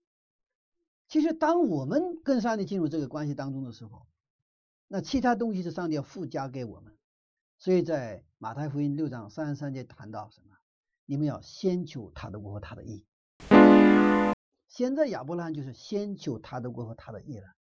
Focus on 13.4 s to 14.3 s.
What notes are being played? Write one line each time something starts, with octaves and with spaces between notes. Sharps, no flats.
G#3 B3 D4 F4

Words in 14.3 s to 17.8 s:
现在亚伯拉罕就是先求他的国和他的义了。